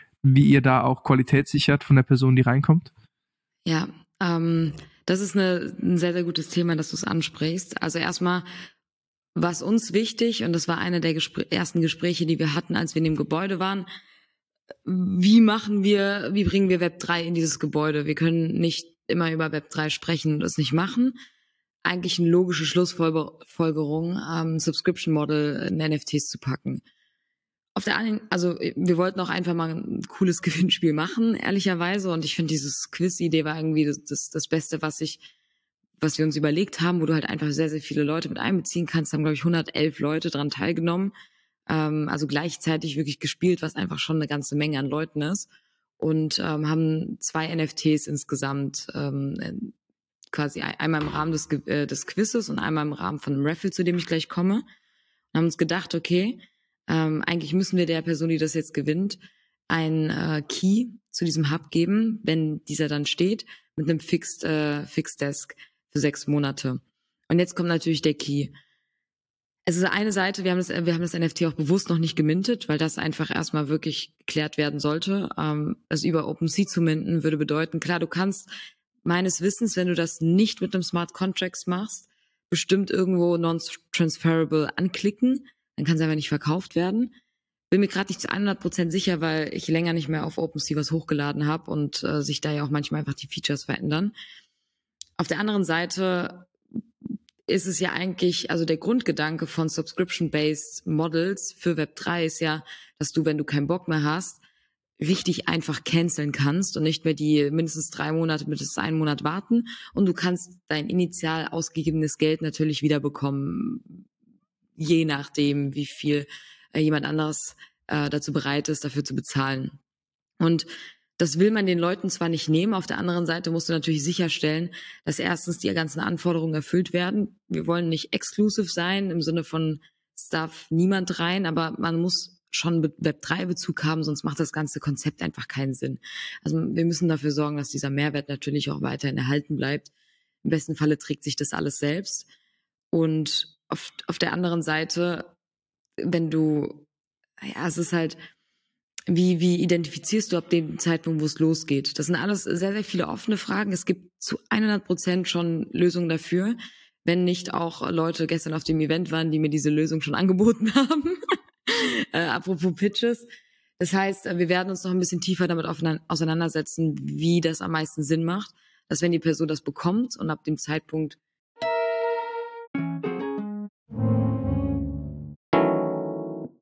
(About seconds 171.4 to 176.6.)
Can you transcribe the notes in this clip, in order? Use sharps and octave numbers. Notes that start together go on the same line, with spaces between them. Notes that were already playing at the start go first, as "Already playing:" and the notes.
A#4 E5
E3 C#4
F3 C4 F#4 G#4 A4
C#4 G#4 A#5
G#3
D#2 A2 A#3 C4 C#4
G#1 D2 G2 C#4
D2
D#3 E3 F#3 A3 C#4 E4